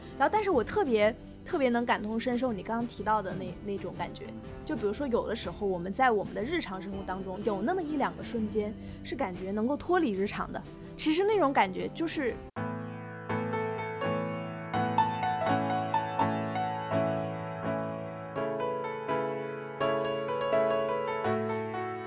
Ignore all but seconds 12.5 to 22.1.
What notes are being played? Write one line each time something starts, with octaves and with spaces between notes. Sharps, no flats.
A2 E3 B3
A2 E3 B3 A4
A4
A4
A2 E3 B3 C#5
A2 E3 B3 F#5
A5
F#5
E5
A2 E3 C#4 E4 F#5
F#5
A5
A2 E3 C#4 E4 A5
F#5
A2 E3 C#4 E4 E5
A2 E3 C#4 E4
C#3 A3 E4 C#5
B4
A4
C#3 A3 E4 B4
C#3 A3 E4 C#5
C#5
B4
C#5
C#3 A3 E4 E5
C#5
B4
A4
A2 A3 E4 F#4
A4
F#4